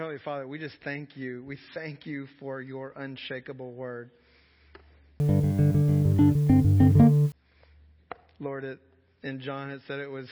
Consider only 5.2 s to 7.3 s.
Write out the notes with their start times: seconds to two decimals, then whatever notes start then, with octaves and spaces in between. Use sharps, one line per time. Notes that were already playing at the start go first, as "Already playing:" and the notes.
Already playing: D3
5.29 G2
5.43 G2
5.59 D3
5.74 D3
5.88 G2
6.05 G2
6.19 D3 D4
6.35 D3
6.49 G2 C4
6.64 G2
6.80 D3 C4
6.95 D3 A#3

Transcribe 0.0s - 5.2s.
Holy Father, we just thank you. We thank you for your unshakable word.